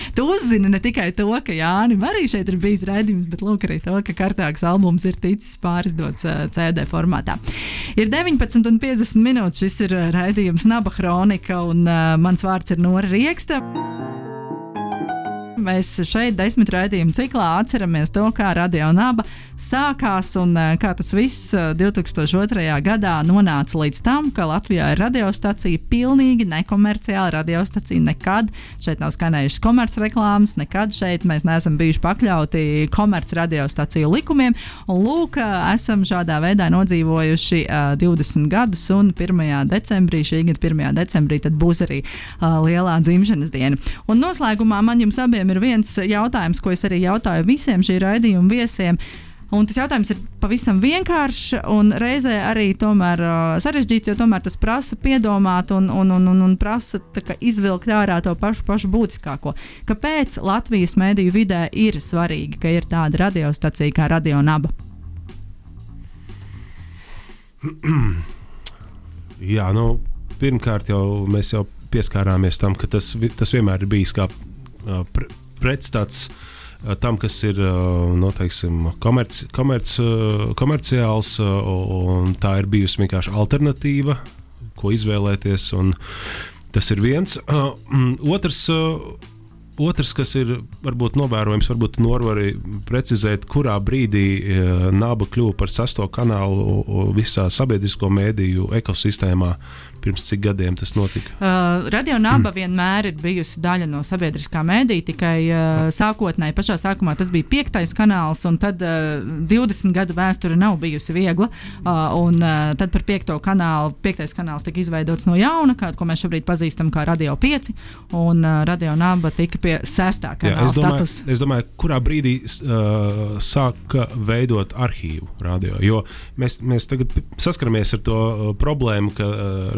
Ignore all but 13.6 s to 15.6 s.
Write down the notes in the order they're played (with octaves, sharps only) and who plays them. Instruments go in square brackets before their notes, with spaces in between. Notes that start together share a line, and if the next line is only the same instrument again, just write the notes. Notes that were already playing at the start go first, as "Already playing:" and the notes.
Already playing: [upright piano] A#2 F3
E3 A#5
C3
A3
E3
G#2 G#5
G5
E3
F#5
G#2 F#5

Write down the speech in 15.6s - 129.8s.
Mēs šeit desmit raidījumu ciklā atceramies to, kā Radio Naba sākās un uh, kā tas viss uh, 2002. gadā nonāca līdz tam, ka Latvijā ir radiostacija pilnīgi nekomerciāla radiostacija. Nekad šeit nav skanējušas komercreklāmas, nekad šeit mēs neesam bijuši pakļauti komercradiostaciju likumiem. Un lūk, esam šādā veidā nodzīvojuši uh, 20 gadus, un 1. decembrī, šī gada 1. decembrī, būs arī uh, lielā dzimšanas diena. Un noslēgumā man jums abiem ir viens jautājums, ko es arī jautāju visiem šī raidījuma viesiem. Un tas jautājums ir pavisam vienkāršs un reizē arī tomēr, uh, sarežģīts, jo tomēr tas prasa piedomāt un, un, un, un, un prasa kā, izvilkt ārā to pašu, pašu būtiskāko. Kāpēc Latvijas mēdīju vidē ir svarīgi, ka ir tāda radiostacija kā Radio Naba? Jā, nu, pirmkārt, jau mēs jau pieskārāmies tam, ka tas, tas vienmēr ir bijis kā uh, pre, pretstats uh, tam, kas ir uh, no, teiksim, komerci, komerci, uh, komerciāls, un tā ir bijusi vienkārši alternatīva, ko izvēlēties. Tas ir viens. Mm, otrs, Otrs, kas ir varbūt novērojams, varbūt Norvari precizēt, kurā brīdī Naba kļuva par sesto kanālu visā sabiedrisko mēdīju ekosistēmā. Pirms cik gadiem tas notika? Uh, Radio Naba mm. vienmēr ir bijusi daļa no sabiedriskā mēdīja, tikai uh, sākotnēji, pašā sākumā tas bija piektais kanāls, un tad uh, 20 gadu vēsture nav bijusi viegla. Uh, un uh, tad par piekto kanālu, piektais kanāls tika izveidots no jauna, kā, ko mēs šobrīd pazīstam kā Radio 5, un uh, Radio Naba tika pie sestā Jā, kanāla es, domāju, status. es domāju, kurā brīdī uh, sāka veidot arhīvu radio. Jo mēs, mēs tagad saskaramies ar to uh, problēmu, ka uh,